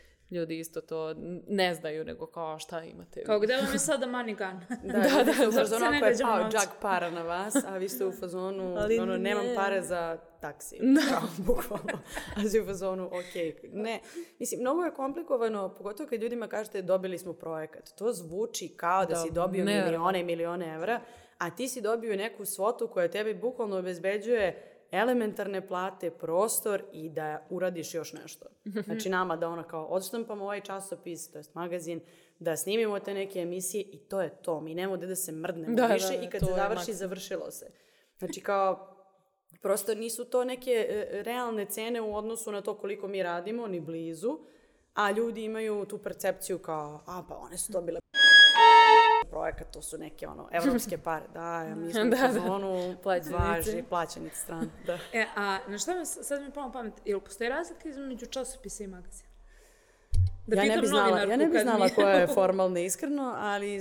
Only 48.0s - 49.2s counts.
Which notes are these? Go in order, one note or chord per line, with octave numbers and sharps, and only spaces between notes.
G#6
A4 A#5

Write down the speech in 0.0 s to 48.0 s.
ljudi isto to ne znaju, nego kao šta imate. Kao, gde vam je sada money gun? Da, da, da, u Zašto se fazonu ne ako je pao džak para na vas, a vi ste u fazonu, Ali ono, nemam ne. pare za taksi. Kao, bukvalno. A si u fazonu, ok. Ne, mislim, mnogo je komplikovano, pogotovo kad ljudima kažete dobili smo projekat. To zvuči kao da, Da, si dobio ne, milione i milione evra, a ti si dobio neku svotu koja tebi bukvalno obezbeđuje elementarne plate, prostor i da uradiš još nešto. Znači nama da ona kao odštampamo ovaj časopis, to jest magazin, da snimimo te neke emisije i to je to. Mi nemamo gde da se mrdnemo Da, da, više da, i kad se završi, završilo se. Znači kao, Prosto nisu to neke e, realne cene u odnosu na to koliko mi radimo, ni blizu, a ljudi imaju tu percepciju kao, a pa one su dobile